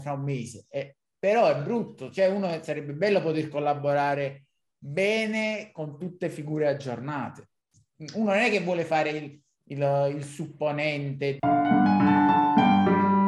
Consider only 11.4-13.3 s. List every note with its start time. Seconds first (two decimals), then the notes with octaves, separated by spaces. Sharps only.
11.43 D3 F5
11.65 F#5
11.71 G2
11.86 G#5
12.00 D3
12.07 A5
12.28 D3 A5
12.57 G2 G5
12.86 G3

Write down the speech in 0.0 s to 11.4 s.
fra un mese. Eh, però è brutto, cioè uno sarebbe bello poter collaborare bene con tutte figure aggiornate. Uno non è che vuole fare il, il, il supponente e